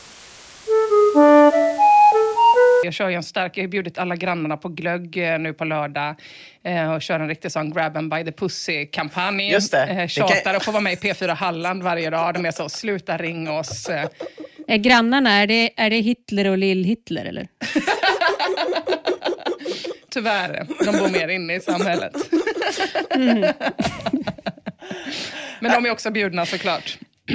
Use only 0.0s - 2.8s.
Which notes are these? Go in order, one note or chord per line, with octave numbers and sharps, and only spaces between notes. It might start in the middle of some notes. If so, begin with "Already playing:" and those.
A4
G#4
D4
E5
G#5
A4
A#5
B4